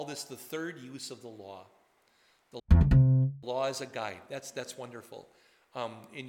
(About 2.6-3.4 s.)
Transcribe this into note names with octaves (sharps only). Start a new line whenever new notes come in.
E2
D3
C3